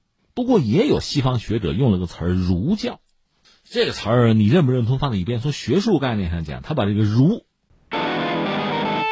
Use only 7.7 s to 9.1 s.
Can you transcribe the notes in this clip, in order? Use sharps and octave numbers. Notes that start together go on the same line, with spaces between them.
E3 G#3 B3 D4 F4 A4
F#4
F4
G#2 D#3 G3 B3 G4
G#4
A#4
A4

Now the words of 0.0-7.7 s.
不过，也有西方学者用了个词“儒教”，这个词儿你认不认同？放在一边，从学术概念上讲，他把这个“儒”，